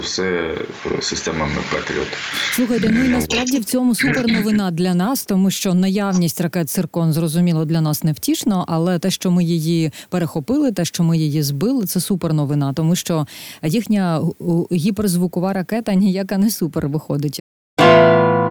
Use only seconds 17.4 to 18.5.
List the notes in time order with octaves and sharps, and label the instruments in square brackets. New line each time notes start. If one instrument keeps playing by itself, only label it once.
[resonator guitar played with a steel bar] A2 E3 B3 F4